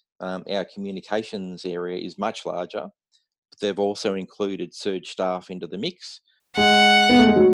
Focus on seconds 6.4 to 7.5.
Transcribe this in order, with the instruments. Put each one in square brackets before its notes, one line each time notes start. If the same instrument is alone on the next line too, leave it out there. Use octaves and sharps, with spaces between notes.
[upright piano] G#3 [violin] F#5
[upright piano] B3
A3
G#3
F#3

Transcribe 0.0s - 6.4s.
Um, our communications area is much larger. But they've also included surge staff into the mix,